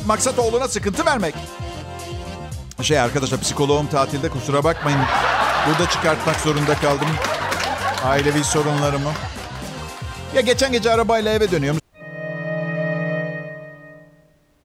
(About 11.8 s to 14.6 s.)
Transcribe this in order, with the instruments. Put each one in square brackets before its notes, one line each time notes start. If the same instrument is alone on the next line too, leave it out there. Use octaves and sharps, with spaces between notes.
[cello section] D3 E3 D#5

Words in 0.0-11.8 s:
Maksat oğluna sıkıntı vermek. Şey arkadaşlar psikoloğum tatilde kusura bakmayın. Burada çıkartmak zorunda kaldım. Ailevi sorunlarımı. Ya geçen gece arabayla eve dönüyorum.